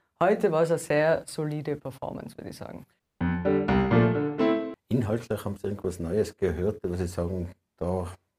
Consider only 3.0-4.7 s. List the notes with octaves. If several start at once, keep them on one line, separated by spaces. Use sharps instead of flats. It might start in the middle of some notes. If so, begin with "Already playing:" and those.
F2
D3 G3
C2
A#2 F3 A3
D3
A3 C4 E4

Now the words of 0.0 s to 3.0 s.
Heute war es eine sehr solide Performance, würde ich sagen.